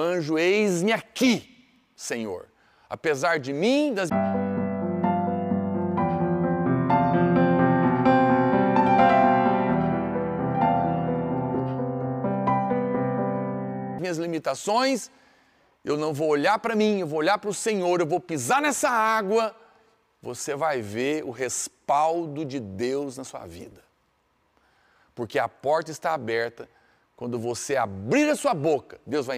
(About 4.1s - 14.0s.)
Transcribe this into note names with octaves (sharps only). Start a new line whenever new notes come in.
G2 E5 G5
B3
G2
F3
G2 F5 A5
B3
G2
F3
E2 G5 B5
F3
C4
C3
E2 F5 A5
F3
C4
C3
B2
C4
B2
G3
B2 A5
G5
C4 F5
E5 G5
B2
G3
E2
E3
B3
C3
G5
E2 F5 A5
E3
B3
C3
C3
B3
C3
G3
C3 G5 B5
B3
C3
G3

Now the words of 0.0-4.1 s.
anjo: Eis-me aqui, Senhor. Apesar de mim, das